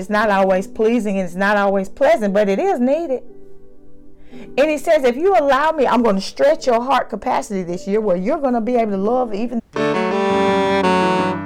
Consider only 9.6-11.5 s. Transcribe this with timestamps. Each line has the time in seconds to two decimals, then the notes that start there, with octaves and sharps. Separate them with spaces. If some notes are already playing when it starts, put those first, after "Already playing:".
9.76 D3 A3
9.94 F#3 A3
10.11 G3 A3
10.30 F#2
10.48 F#2
10.65 F#2
10.83 F#3 A3
11.01 E3
11.18 G2